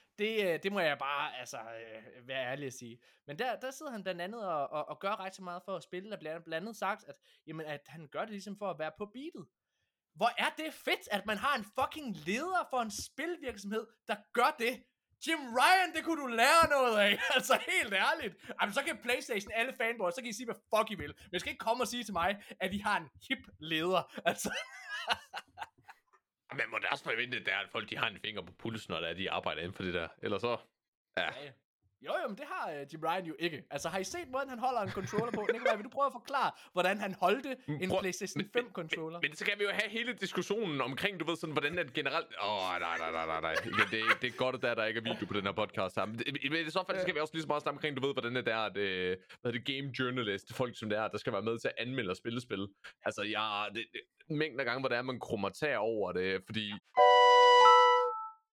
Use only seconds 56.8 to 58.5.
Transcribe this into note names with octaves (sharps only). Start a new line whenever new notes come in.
B4 D5 F#5 B5
A5 E6